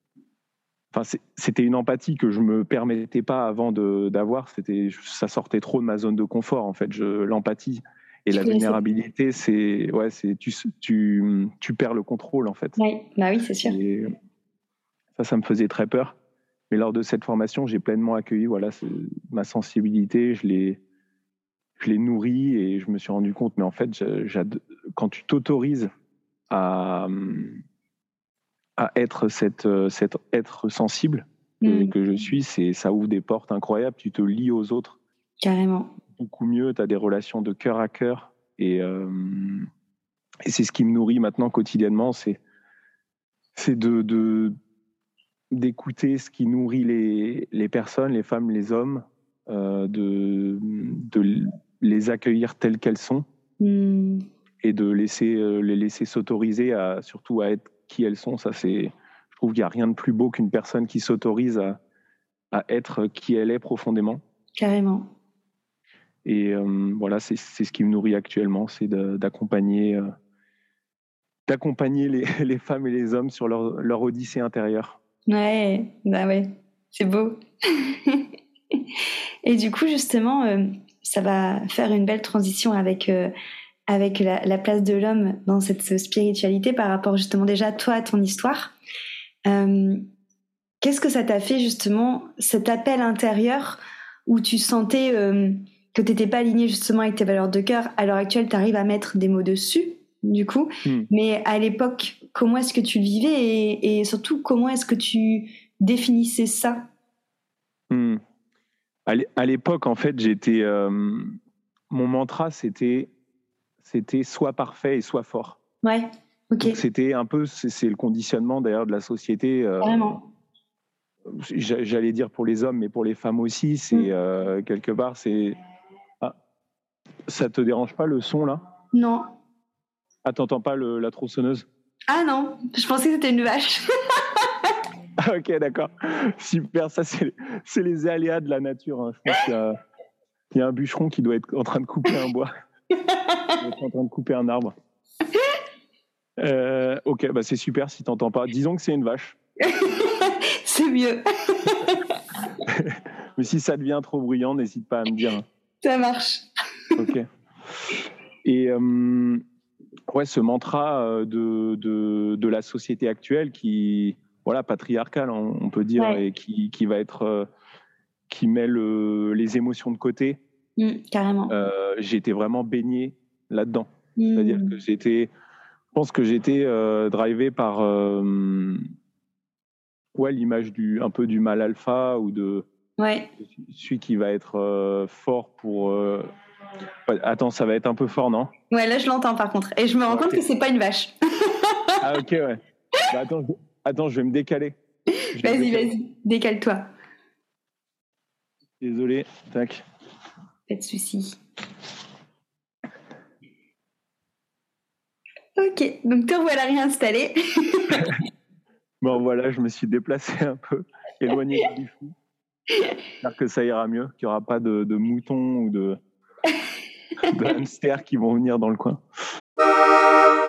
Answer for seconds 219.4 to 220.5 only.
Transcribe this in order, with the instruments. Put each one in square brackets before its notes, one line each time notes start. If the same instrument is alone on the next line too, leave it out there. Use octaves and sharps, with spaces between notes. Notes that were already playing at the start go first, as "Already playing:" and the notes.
[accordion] D#4 G4 A#4 [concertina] D#5 E6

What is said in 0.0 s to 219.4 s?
Enfin, c'était une empathie que je me permettais pas avant d'avoir. C'était, ça sortait trop de ma zone de confort. En fait, l'empathie et la vulnérabilité, c'est ouais, c'est tu, tu, tu perds le contrôle en fait. Oui, bah oui, c'est sûr. ça, ça me faisait très peur. Mais lors de cette formation, j'ai pleinement accueilli voilà ma sensibilité. Je l'ai je l'ai nourri et je me suis rendu compte, mais en fait, quand tu t'autorises à, à être cette, cet être sensible mm. que, je suis, c'est ça ouvre des portes incroyables. Tu te lis aux autres. Carrément. Beaucoup mieux. Tu as des relations de cœur à cœur. Et, euh, et c'est ce qui me nourrit maintenant quotidiennement. C'est c'est de, d'écouter ce qui nourrit les, les personnes, les femmes, les hommes, euh, de, de les accueillir telles qu'elles sont hmm. et de laisser euh, les laisser s'autoriser à surtout à être qui elles sont. Ça, c'est, je trouve qu'il n'y a rien de plus beau qu'une personne qui s'autorise à, à être qui elle est profondément. Carrément. Et euh, voilà, c'est ce qui me nourrit actuellement, c'est d'accompagner euh, d'accompagner les, les, femmes et les hommes sur leur, leur odyssée intérieure. Ouais, bah ouais, c'est beau. et du coup, justement, ça va faire une belle transition avec euh, avec la, place de l'homme dans cette spiritualité par rapport justement déjà toi à ton histoire. Euh, qu'est-ce que ça t'a fait justement cet appel intérieur où tu sentais euh, que tu n'étais pas aligné justement avec tes valeurs de cœur? À l'heure actuelle, tu arrives à mettre des mots dessus, du coup. Hmm. Mais à l'époque, comment est-ce que tu le vivais et, et surtout comment est-ce que tu définissais ça? Hmm à l'époque, en fait, j'étais. Euh, mon mantra, c'était c'était soit parfait et soit fort. Ouais. Ok. C'était un peu, c'est le conditionnement d'ailleurs de la société. Euh, Vraiment. J'allais dire pour les hommes, mais pour les femmes aussi, c'est mm. euh, quelque part, c'est. Ah, ça te dérange pas le son là? Non. Ah, t'entends pas le, la tronçonneuse? Ah non, je pensais que c'était une vache. ok, d'accord. Super, ça c'est les aléas de la nature. Hein. Je pense qu'il y, a un bûcheron qui doit être en train de couper un bois. Doit être en train de couper un arbre. Euh, ok, bah c'est super si t'entends pas. Disons que c'est une vache. c'est mieux. Mais si ça devient trop bruyant, n'hésite pas à me dire. Ça marche. ok. Et euh, ouais, ce mantra euh, de, de, de, la société actuelle qui, voilà patriarcal on, peut dire et qui, qui, va être qui met les émotions de côté mmh, carrément euh, j'ai été vraiment baigné là-dedans mmh. c'est-à-dire que j'étais je pense que j'étais euh, drivé par ouais l'image du un peu du mal alpha ou de ouais. celui qui va être fort pour Attends, ça va être un peu fort, non? Ouais, là je l'entends par contre. Et je me rends compte que c'est pas une vache. ah ok, ouais. Bah, attends, Attends, je vais me décaler. Vas-y, vas-y, décale-toi. Désolé, tac. Pas de souci. Ok, donc te revoilà réinstallé. bon, voilà, je me suis déplacé un peu, éloigné du fou. J'espère que ça ira mieux, qu'il n'y aura pas de, moutons ou de, de hamsters qui vont venir dans le coin.